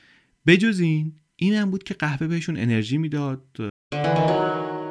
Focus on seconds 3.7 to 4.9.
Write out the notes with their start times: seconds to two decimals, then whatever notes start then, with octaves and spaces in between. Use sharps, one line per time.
3.92 D3
4.04 E3
4.16 D#3
4.28 F#3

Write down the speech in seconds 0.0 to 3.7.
بجز این این هم بود که قهوه بهشون انرژی می‌داد